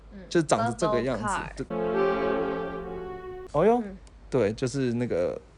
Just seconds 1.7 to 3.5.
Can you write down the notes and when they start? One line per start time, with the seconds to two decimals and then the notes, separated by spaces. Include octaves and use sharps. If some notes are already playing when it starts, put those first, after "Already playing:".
Already playing: F3 A3 C#4
1.93 G4
2.38 G4
2.83 F#4